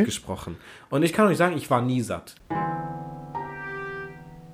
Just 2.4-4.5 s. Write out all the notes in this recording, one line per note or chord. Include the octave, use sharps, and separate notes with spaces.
E2 D3 E3 C4
G4 A#5